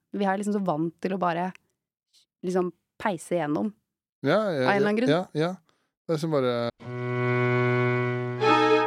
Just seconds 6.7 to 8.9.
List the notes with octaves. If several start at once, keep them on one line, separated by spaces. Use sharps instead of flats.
B2
D#4 A4 G#5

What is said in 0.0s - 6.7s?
Vi er liksom så vant til å bare liksom peise igjennom. Ja, ja, Av en eller annen grunn. Ja, ja. Det er som bare